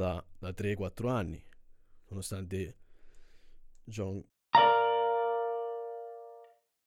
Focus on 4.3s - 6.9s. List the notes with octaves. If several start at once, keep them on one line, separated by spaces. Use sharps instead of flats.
A#4 D5 F5 A#5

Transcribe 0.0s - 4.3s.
da, da 3-4 anni. Nonostante John,